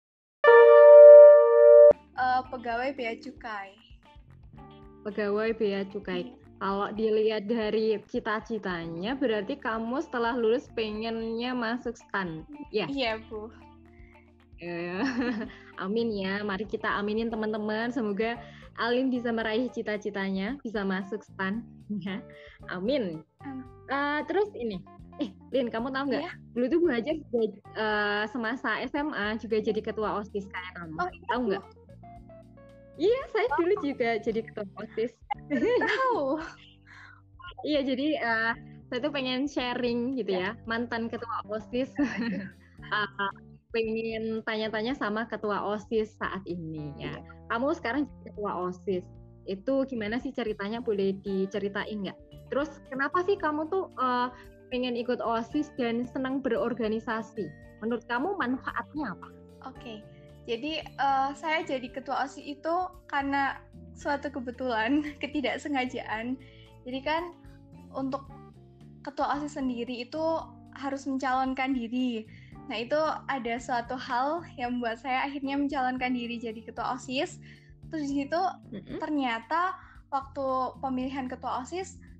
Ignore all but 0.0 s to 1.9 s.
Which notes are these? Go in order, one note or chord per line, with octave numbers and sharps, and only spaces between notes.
A#4 D5